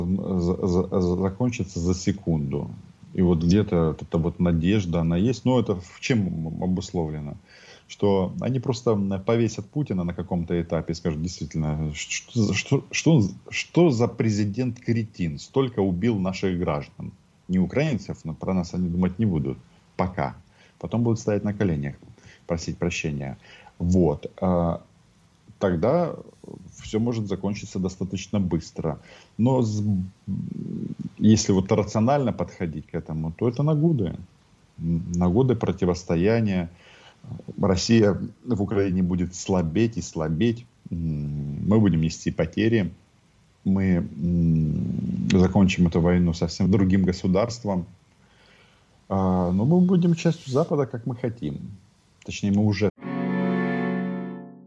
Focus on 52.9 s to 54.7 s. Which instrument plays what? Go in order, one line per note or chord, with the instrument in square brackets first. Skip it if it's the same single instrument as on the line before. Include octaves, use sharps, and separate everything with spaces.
[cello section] C#3 F#3 B3 F4 A4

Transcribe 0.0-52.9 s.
за, за, закончиться за секунду. И вот где-то эта вот надежда, она есть. Но это в чем обусловлено? Что они просто повесят Путина на каком-то этапе и скажут, действительно, что, что, что, что за президент кретин? Столько убил наших граждан. Не украинцев, но про нас они думать не будут. Пока. Потом будут стоять на коленях, просить прощения. Вот. А, тогда все может закончиться достаточно быстро. Но если вот рационально подходить к этому, то это на годы. На годы противостояния. Россия в Украине будет слабеть и слабеть. Мы будем нести потери. Мы закончим эту войну совсем другим государством. А, но мы будем частью Запада, как мы хотим. Точнее, мы уже